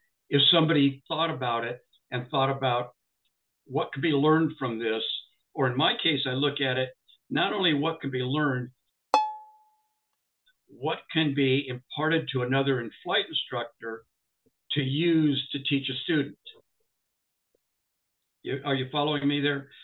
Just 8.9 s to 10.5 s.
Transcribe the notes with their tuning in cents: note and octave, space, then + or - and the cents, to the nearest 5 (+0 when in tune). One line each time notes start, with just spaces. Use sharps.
A5 -45